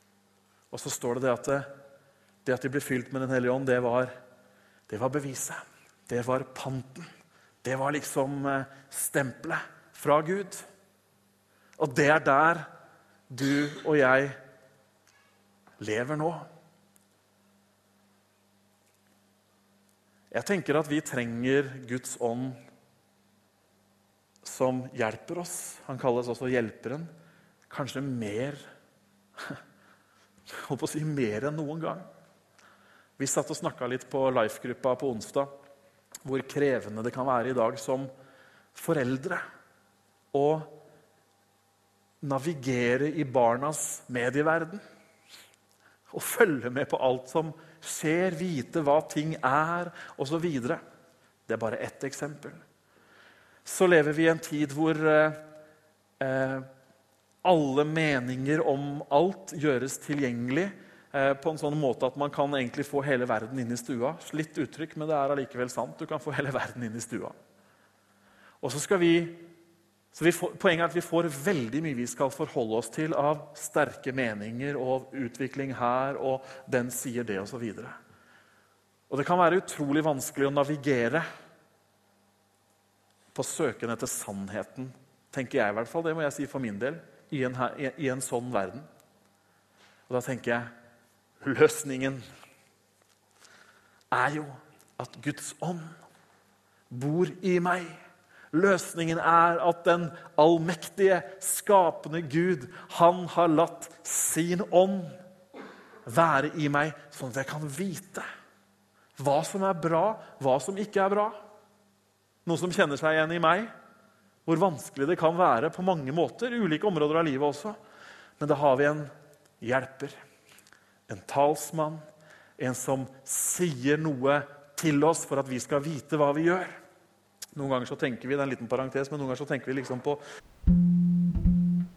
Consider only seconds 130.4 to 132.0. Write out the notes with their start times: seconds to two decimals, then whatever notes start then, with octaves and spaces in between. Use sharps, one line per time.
130.67 F3
131.35 E3
131.45 F3